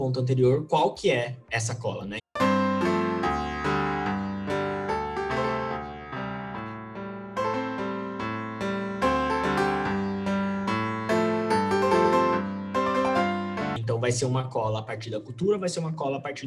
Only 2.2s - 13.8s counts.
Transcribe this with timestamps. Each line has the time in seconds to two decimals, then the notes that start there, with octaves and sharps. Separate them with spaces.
2.35 D5
2.40 G2 C4 C5
2.81 F3 A3
3.23 D2
3.64 D3 G3
4.06 G2
4.47 D3 G3
4.88 D2 A4
5.17 G4
5.30 C3 A3
5.37 C5
5.44 A4
5.71 D2
6.12 C3 G3
6.54 A2
6.95 G3
7.36 A2 C5
7.44 A4
7.54 C4 C5
7.78 G3
8.20 A2
8.61 G3
9.02 D2 C4 C5
9.30 A4
9.43 D3 G3
9.57 G4
9.85 G2
10.26 G3
10.67 A2
11.09 F3 A3
11.50 G2 A4
11.71 G4
11.82 C5
11.91 F3 A3 A4
12.04 A4
12.12 C4 C5
12.33 G2
12.74 G3 C4 C5
12.86 D5
12.95 C4 C5
13.05 G5
13.15 G2 F4 F5
13.57 D3 A3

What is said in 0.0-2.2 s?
ponto anterior, qual que é essa cola, né?